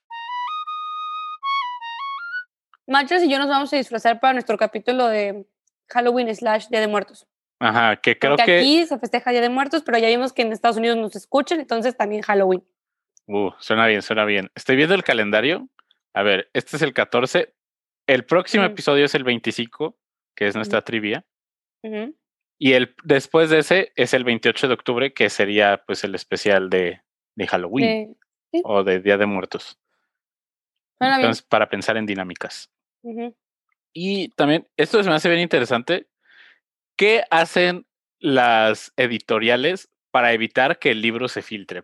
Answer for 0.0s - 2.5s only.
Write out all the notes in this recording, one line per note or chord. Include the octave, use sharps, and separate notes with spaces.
A#5
B5
D#6
D#6
C#6
B5
A#5
C#6
F6
F#6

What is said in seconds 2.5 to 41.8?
Machas y yo nos vamos a disfrazar para nuestro capítulo de Halloween slash Día de Muertos. Ajá, que creo Porque que. aquí se festeja Día de Muertos, pero ya vimos que en Estados Unidos nos escuchan, entonces también Halloween. Uh, suena bien, suena bien. Estoy viendo el calendario. A ver, este es el 14. El próximo Mm. episodio es el 25, que es nuestra trivia. Y el después de ese es el 28 de octubre, que sería pues el especial de, de Halloween Eh, o de Día de Muertos. bien. Entonces, para pensar en dinámicas. Y también, esto se me hace bien interesante. ¿Qué hacen las editoriales para evitar que el libro se filtre?